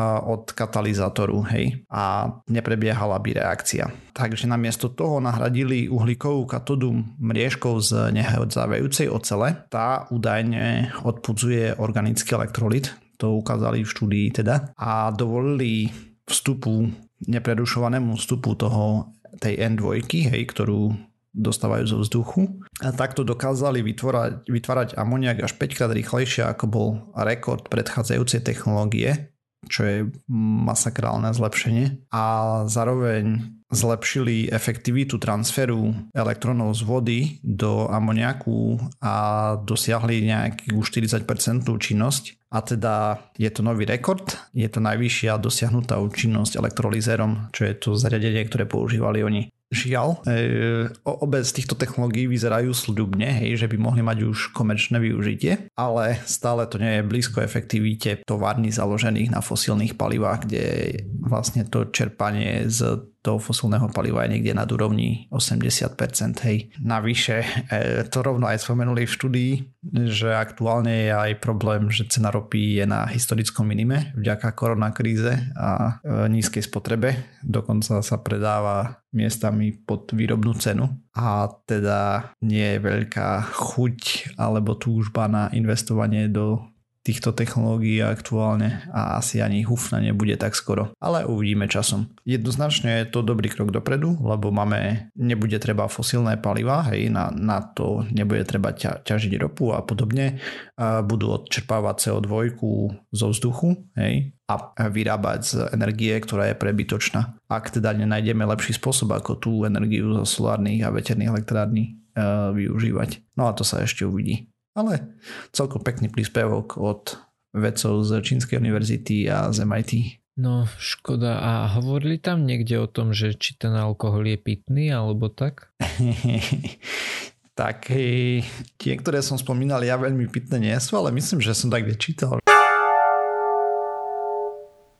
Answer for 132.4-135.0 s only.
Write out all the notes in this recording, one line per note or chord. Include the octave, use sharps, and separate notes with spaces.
G#4 D5 F5 F#5 A5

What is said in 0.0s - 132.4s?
od katalizátoru, hej, a neprebiehala by reakcia. Takže namiesto toho nahradili uhlíkovú katodu mriežkou z nehodzávajúcej ocele. Tá údajne odpudzuje organický elektrolit, to ukázali v štúdii teda, a dovolili vstupu neprerušovanému vstupu toho, tej N2, hej, ktorú dostávajú zo vzduchu. A takto dokázali vytvárať, vytvárať amoniak až 5 krát rýchlejšie ako bol rekord predchádzajúcej technológie, čo je masakrálne zlepšenie. A zároveň zlepšili efektivitu transferu elektronov z vody do amoniaku a dosiahli nejakú 40% činnosť. A teda je to nový rekord, je to najvyššia dosiahnutá účinnosť elektrolizérom, čo je to zariadenie, ktoré používali oni. Žiaľ, e, obe z týchto technológií vyzerajú sľubne, hej, že by mohli mať už komerčné využitie, ale stále to nie je blízko efektivite továrny založených na fosílnych palivách, kde vlastne to čerpanie z toho fosilného paliva je niekde nad úrovni 80%. Hej. Navyše, e, to rovno aj spomenuli v štúdii, že aktuálne je aj problém, že cena ropy je na historickom minime vďaka koronakríze a e, nízkej spotrebe. Dokonca sa predáva miestami pod výrobnú cenu a teda nie je veľká chuť alebo túžba na investovanie do týchto technológií aktuálne a asi ani hufna nebude tak skoro. Ale uvidíme časom. Jednoznačne je to dobrý krok dopredu, lebo máme, nebude treba fosílne paliva, hej, na, na to nebude treba ťa, ťažiť ropu a podobne. A budú odčerpávať CO2 zo vzduchu, hej, a vyrábať z energie, ktorá je prebytočná. Ak teda nenájdeme lepší spôsob, ako tú energiu zo solárnych a veterných elektrární uh, využívať. No a to sa ešte uvidí. Ale celkom pekný príspevok od vedcov z Čínskej univerzity a z MIT. No, škoda. A hovorili tam niekde o tom, že či ten alkohol je pitný, alebo tak? tak tie, ktoré som spomínal, ja veľmi pitné nie sú, ale myslím, že som tak čítal,